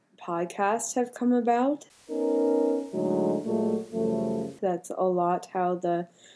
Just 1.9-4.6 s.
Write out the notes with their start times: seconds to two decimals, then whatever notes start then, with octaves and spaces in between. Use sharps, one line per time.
2.10 B3 C#4 D#4 A#4
2.93 A2 D3 F#3 G#3 A3 D#4
3.45 A#2 F#3 G#3 A3
3.93 F#2 C#3 F3 G3 A3